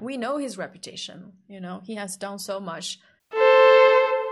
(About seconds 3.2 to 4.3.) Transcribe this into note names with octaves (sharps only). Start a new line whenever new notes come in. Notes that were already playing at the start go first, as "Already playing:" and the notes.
A4 C5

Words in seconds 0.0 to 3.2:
we know his reputation. You know he has done so much.